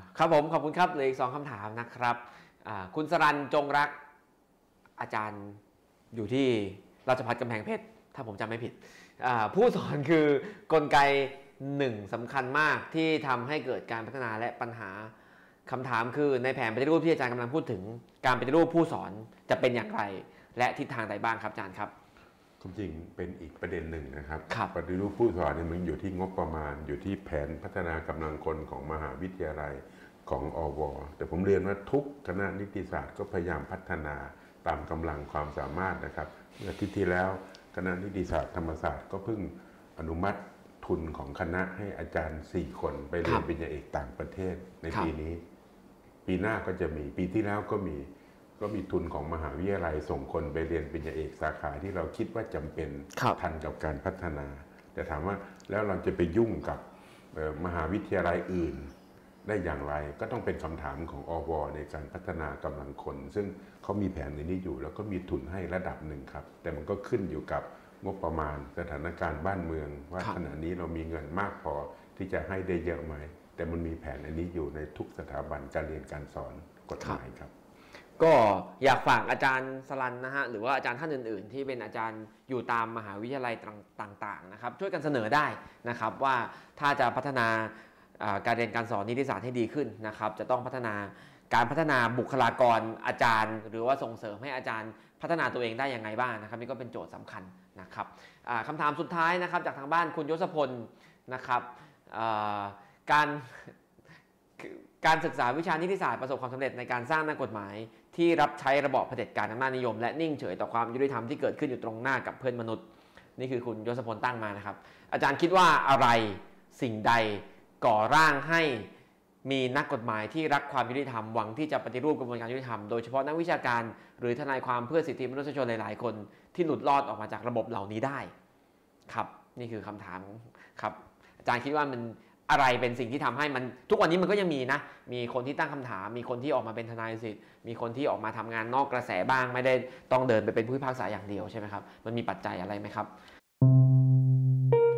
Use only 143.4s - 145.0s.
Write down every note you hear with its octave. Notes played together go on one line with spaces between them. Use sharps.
C3
A#4